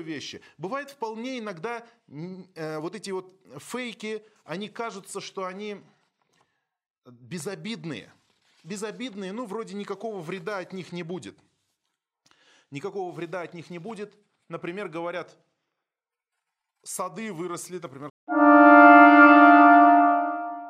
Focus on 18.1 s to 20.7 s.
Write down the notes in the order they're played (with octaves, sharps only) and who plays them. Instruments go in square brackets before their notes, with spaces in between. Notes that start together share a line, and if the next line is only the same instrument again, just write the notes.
[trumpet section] D4 D#4 F5